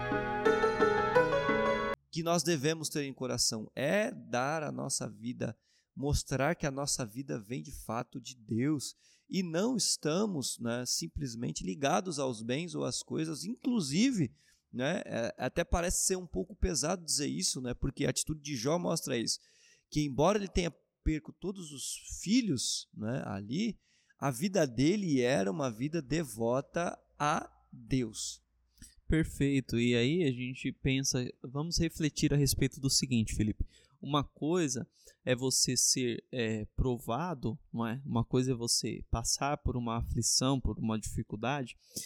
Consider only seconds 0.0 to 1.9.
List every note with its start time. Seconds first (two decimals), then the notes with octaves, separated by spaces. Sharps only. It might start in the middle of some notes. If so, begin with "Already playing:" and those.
Already playing: B2 G#4
0.11 G#3
0.45 G#3 A4
0.62 A4
0.80 G#3 A4
0.97 G#4
1.15 D#3 B4
1.32 C#5
1.48 A3
1.66 C#5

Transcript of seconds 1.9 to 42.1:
que nós devemos ter em coração é dar a nossa vida, mostrar que a nossa vida vem de fato de Deus e não estamos né, simplesmente ligados aos bens ou às coisas, inclusive. Né, é, até parece ser um pouco pesado dizer isso, né, porque a atitude de Jó mostra isso, que embora ele tenha perco todos os filhos né, ali, a vida dele era uma vida devota a Deus. Perfeito. E aí a gente pensa, vamos refletir a respeito do seguinte, Felipe. Uma coisa é você ser é, provado, não é? Uma coisa é você passar por uma aflição, por uma dificuldade,